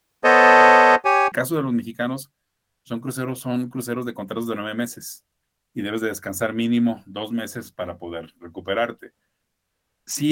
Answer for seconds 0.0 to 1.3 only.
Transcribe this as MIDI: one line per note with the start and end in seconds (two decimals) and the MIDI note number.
0.24 0.95 59
0.24 0.95 69
0.24 0.95 72
0.24 0.95 73
0.24 0.95 75
0.24 0.95 81
1.05 1.27 67
1.05 1.27 73
1.05 1.27 80